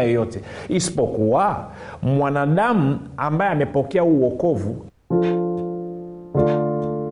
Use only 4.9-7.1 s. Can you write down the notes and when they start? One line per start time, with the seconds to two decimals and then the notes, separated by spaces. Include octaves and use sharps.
5.10 F3 D4 F4 A4
6.34 D3 A3 F4 D5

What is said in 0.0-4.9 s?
yoyote. Isipokuwa mwanadamu ambaye amepokea uokovu